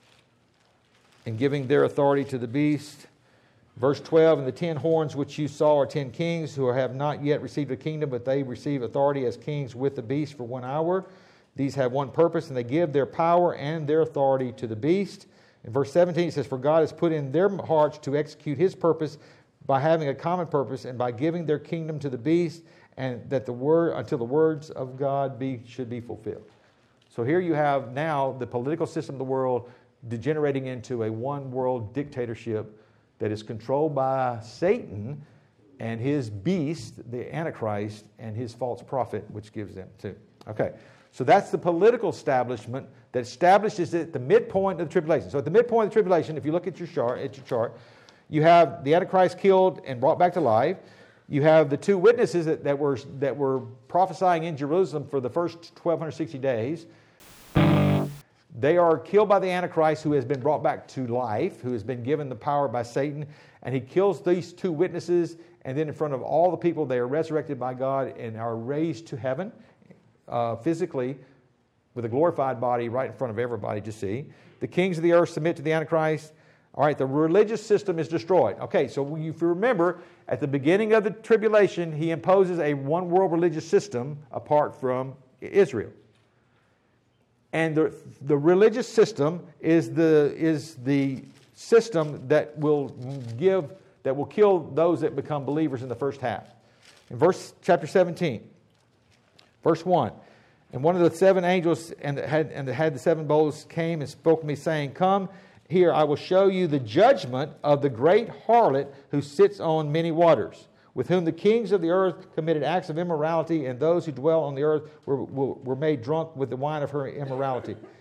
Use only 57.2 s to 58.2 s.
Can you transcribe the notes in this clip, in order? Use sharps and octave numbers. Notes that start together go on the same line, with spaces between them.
G2 D3 E3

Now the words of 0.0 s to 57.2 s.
in giving their authority to the beast. Verse 12, and the ten horns which you saw are ten kings who have not yet received a kingdom, but they receive authority as kings with the beast for one hour. These have one purpose, and they give their power and their authority to the beast. In verse 17, it says, For God has put in their hearts to execute his purpose by having a common purpose and by giving their kingdom to the beast and that the word until the words of God be should be fulfilled. So here you have now the political system of the world degenerating into a one world dictatorship that is controlled by Satan and his beast, the Antichrist, and his false prophet, which gives them to. Okay, so that's the political establishment that establishes it at the midpoint of the tribulation. So at the midpoint of the tribulation, if you look at your chart, at your chart, you have the Antichrist killed and brought back to life. You have the two witnesses that, that, were, that were prophesying in Jerusalem for the first 1260 days.